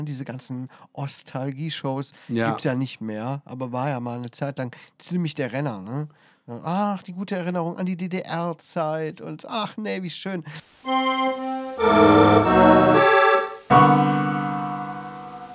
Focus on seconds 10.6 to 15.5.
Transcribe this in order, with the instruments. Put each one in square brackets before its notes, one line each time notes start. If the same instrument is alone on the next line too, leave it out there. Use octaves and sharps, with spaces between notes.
[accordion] C4 C6
C4
E2 G#2 A3 A4 A#4 D6
D#2 B2 F#3 D#4 F#4 E6
G4 A4 C#5 D6 E6
[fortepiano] C2 D3 B3 A#4 C#6